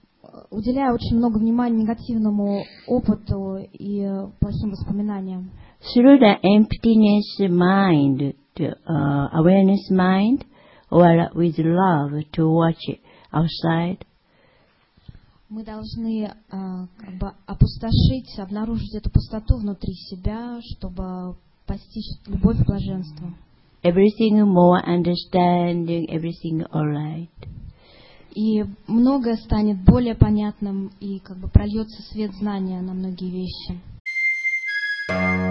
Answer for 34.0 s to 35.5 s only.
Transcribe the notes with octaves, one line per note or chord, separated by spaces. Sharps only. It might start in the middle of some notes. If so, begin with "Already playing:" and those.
C7
G#6
F#2 C7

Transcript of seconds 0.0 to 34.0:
уделяя очень много внимания негативному опыту и э, плохим воспоминаниям. Through the emptiness mind, to, uh, awareness mind, or with love to watch it outside, Мы должны э, как бы опустошить, обнаружить эту пустоту внутри себя, чтобы постичь любовь и блаженство. everything more understanding, everything alright. И многое станет более понятным, и как бы прольется свет знания на многие вещи.